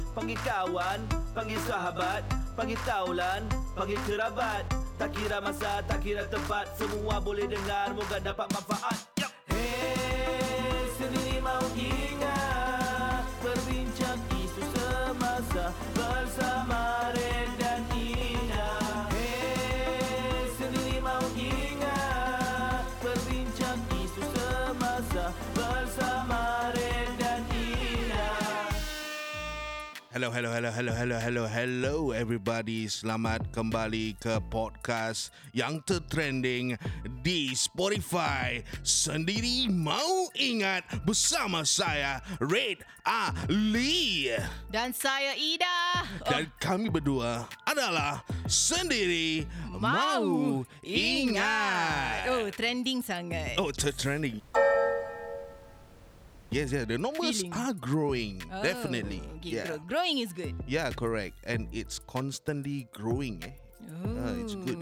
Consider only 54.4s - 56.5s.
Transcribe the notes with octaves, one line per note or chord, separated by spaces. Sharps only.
A#4 C#5 E5 G#5 A5 E6